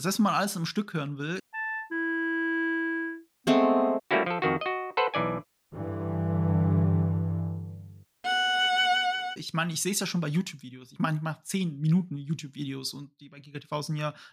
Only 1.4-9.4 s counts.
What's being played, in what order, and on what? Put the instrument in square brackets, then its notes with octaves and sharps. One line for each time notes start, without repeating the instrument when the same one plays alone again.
[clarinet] A5
E4
[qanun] G#3 A3 C4 [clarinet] B3
[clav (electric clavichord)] G3 A3 A#3 C#4 E4 F#4
F3 A4
F2 D#3 F#4
F#4 D#5
A4 B4 C5 F#5
B1 E3 D5 G#5
[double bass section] G2 D3 E3
[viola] F#5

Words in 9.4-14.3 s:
Ich meine, ich sehe es ja schon bei YouTube-Videos. Ich meine, ich mache zehn Minuten YouTube-Videos und die bei GigaTV sind ja